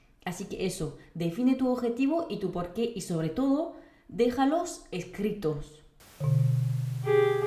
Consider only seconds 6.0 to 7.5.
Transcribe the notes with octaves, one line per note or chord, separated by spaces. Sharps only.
B2 D3
G4 G#4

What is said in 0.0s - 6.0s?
Así que eso, define tu objetivo y tu porqué y sobre todo, déjalos escritos.